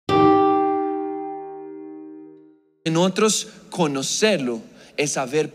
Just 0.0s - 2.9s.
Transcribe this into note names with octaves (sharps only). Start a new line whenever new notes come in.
D#3 G4